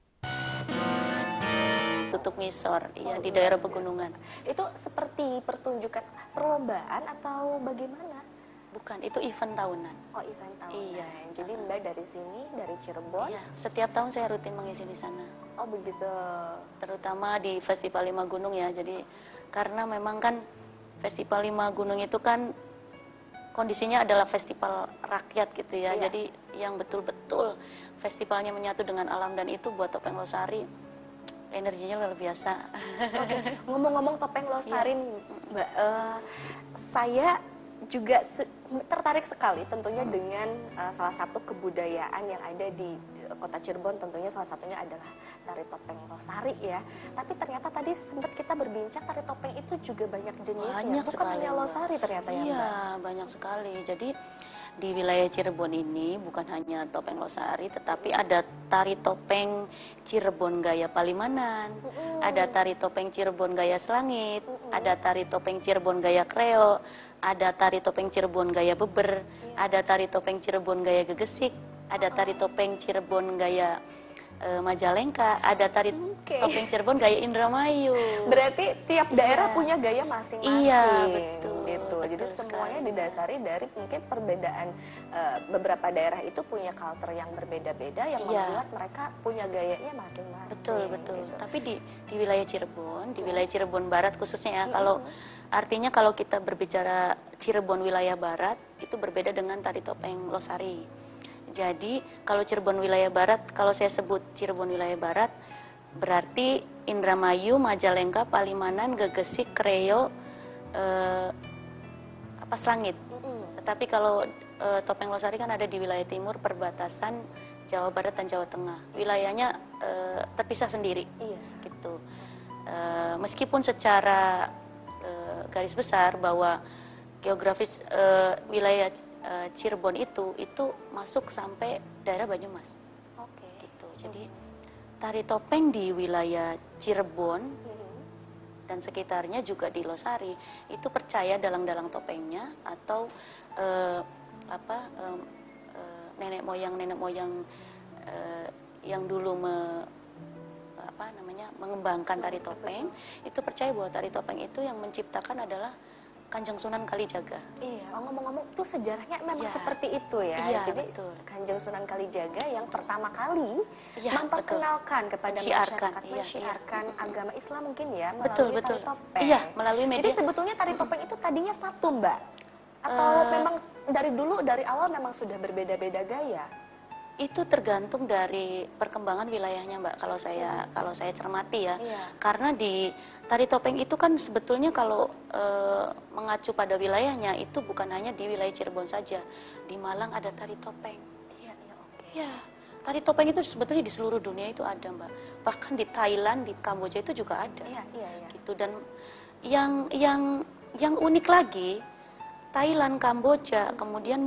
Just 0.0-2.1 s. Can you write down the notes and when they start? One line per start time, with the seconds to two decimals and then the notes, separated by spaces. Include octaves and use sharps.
0.24 C2 F#5
0.69 A2 F3 B3 D#4 F#5
1.10 A5
1.41 A2 G3 D#4 A4 A#4 D5 D#5
1.80 E3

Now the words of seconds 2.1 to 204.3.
Tutuk Misor, iya oh, di daerah pegunungan. Itu seperti pertunjukan perlombaan atau bagaimana? Bukan, itu event tahunan. Oh, event tahunan. Iya. Jadi Mbak dari sini, dari Cirebon? Iya, setiap tahun saya rutin mengisi di sana. Oh, begitu. Terutama di Festival Lima Gunung ya. Jadi karena memang kan Festival Lima Gunung itu kan kondisinya adalah festival rakyat gitu ya. Iya. Jadi yang betul-betul festivalnya menyatu dengan alam dan itu buat Topeng Losari energinya luar biasa. Ngomong-ngomong Topeng Losari, iya. Mbak, uh, saya juga se tertarik sekali tentunya hmm. dengan uh, salah satu kebudayaan yang ada di kota Cirebon tentunya salah satunya adalah tari topeng Losari ya. Tapi ternyata tadi sempat kita berbincang tari topeng itu juga banyak jenisnya. Banyak Bukan sekali, hanya Losari ternyata ya. Iya, banyak sekali. Jadi di wilayah Cirebon ini bukan hanya topeng Losari tetapi ada tari topeng Cirebon gaya Palimanan, mm -hmm. ada tari topeng Cirebon gaya Selangit, mm -hmm. ada tari topeng Cirebon gaya Kreo, ada tari topeng Cirebon gaya beber, yeah. ada tari topeng Cirebon gaya gegesik, ada tari topeng Cirebon gaya uh, Majalengka, ada tari okay. topeng Cirebon gaya Indramayu. Berarti tiap daerah yeah. punya gaya masing-masing. Iya, betul. Gitu. Betul Jadi semuanya sekali. didasari dari mungkin perbedaan uh, beberapa daerah itu punya culture yang berbeda-beda yang yeah. membuat mereka punya gayanya masing-masing. Betul, betul. Gitu. Tapi di di wilayah Cirebon, di wilayah Cirebon Barat khususnya ya, -hmm. kalau Artinya kalau kita berbicara Cirebon wilayah barat itu berbeda dengan tari topeng Losari. Jadi kalau Cirebon wilayah barat, kalau saya sebut Cirebon wilayah barat berarti Indramayu, Majalengka, Palimanan, Gegesik, Kreo, eh, apa Selangit. Tetapi kalau eh, topeng Losari kan ada di wilayah timur perbatasan Jawa Barat dan Jawa Tengah. Wilayahnya eh, terpisah sendiri. Iya. Gitu. Eh, meskipun secara uh, garis besar bahwa geografis uh, wilayah uh, Cirebon itu itu masuk sampai daerah Banyumas. Oke. Okay. Gitu. Jadi tari topeng di wilayah Cirebon hmm. dan sekitarnya juga di Losari itu percaya dalang-dalang topengnya atau uh, apa um, uh, nenek moyang nenek moyang uh, yang dulu me, apa namanya mengembangkan tari topeng itu percaya bahwa tari topeng itu yang menciptakan adalah Kanjeng Sunan Kalijaga. Iya, oh, ngomong-ngomong itu sejarahnya memang Iya. seperti itu ya. Iya, Jadi betul. Kanjeng Sunan Kalijaga yang pertama kali Iya, memperkenalkan kepada Menciarkan, masyarakat, iya, menciarkan agama Islam mungkin ya melalui Betul, betul. tari topeng. Iya, melalui Jadi media. sebetulnya tari topeng itu tadinya satu, Mbak. Atau Eh, memang dari dulu dari awal memang sudah berbeda-beda gaya? Itu tergantung dari perkembangan wilayahnya, Mbak. Kalau saya kalau saya cermati ya, Iya. karena di tari topeng itu kan sebetulnya kalau eh, mengacu pada wilayahnya itu bukan hanya di wilayah Cirebon saja. Di Malang ada tari topeng. Iya, iya, oke. Ya, tari topeng itu sebetulnya di seluruh dunia itu ada, Mbak. Bahkan di Thailand, di Kamboja itu juga ada. Iya, iya, iya. Gitu dan yang yang yang unik lagi Thailand, Kamboja, kemudian